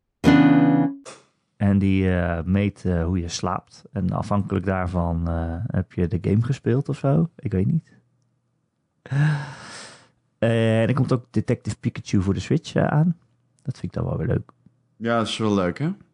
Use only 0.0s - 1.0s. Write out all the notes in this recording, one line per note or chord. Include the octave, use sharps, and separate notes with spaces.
C#3 E3 B3 D4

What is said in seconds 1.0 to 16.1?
En die eh, meet eh, hoe je slaapt. En afhankelijk daarvan eh, heb je de game gespeeld of zo. Ik weet niet. En er komt ook Detective Pikachu voor de Switch aan. Dat vind ik dan wel weer leuk. ja, dat is wel leuk, hè?